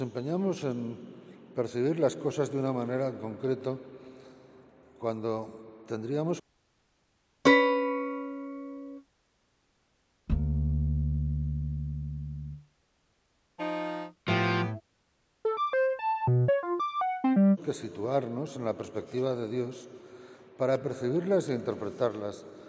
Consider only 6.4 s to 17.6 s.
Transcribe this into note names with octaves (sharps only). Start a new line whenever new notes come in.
C#4 B4
D2 A#3
F3 D#4
A2 F3 B3 G4
A4
D6
C5
A5
B2
C#5
F4
D6
F#5
C4
G3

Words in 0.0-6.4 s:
empeñamos en percibir las cosas de una manera en concreto cuando tendríamos